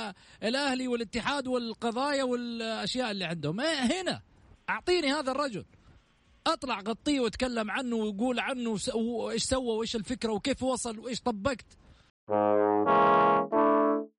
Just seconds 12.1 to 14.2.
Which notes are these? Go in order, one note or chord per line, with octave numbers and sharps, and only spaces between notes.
G#2
E3 G#3 A#3 C#4
A3 D4 E4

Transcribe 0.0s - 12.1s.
الأهلي والاتحاد والقضايا والأشياء اللي عندهم. إيه هنا. أعطيني هذا الرجل. أطلع غطيه وأتكلم عنه ويقول عنه وإيش سوى وإيش الفكرة وكيف وصل وإيش طبقت.